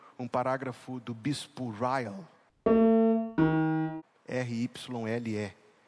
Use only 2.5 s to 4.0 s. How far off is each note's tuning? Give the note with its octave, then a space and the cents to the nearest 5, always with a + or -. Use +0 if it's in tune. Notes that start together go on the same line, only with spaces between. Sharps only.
A3 +40
D#3 +30